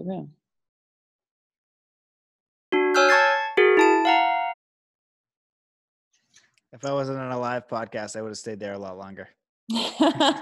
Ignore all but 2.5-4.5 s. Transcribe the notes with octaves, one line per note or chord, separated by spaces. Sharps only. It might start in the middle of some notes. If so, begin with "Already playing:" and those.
D4 F#4
C#5 G#5 E6 F6 G6
A5 C#6 G#6 A6 C7
F#4 G#4 A#4
E4 A5 D7
F5 F#5 A#5